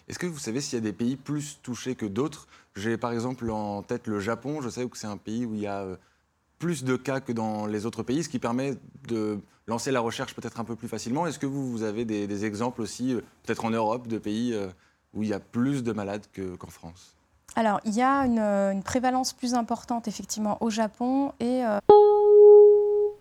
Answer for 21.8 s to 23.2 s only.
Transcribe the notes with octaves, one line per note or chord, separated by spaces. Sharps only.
G#4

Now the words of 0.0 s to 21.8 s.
Est-ce que vous savez s'il y a des pays plus touchés que d'autres? J'ai par exemple en tête le Japon, je sais que c'est un pays où il y a plus de cas que dans les autres pays, ce qui permet de lancer la recherche peut-être un peu plus facilement. Est-ce que vous, avez des, exemples aussi, euh, peut-être en Europe, de pays euh, où il y a plus de malades qu'en France? Alors, il y a une, prévalence plus importante, effectivement, au Japon et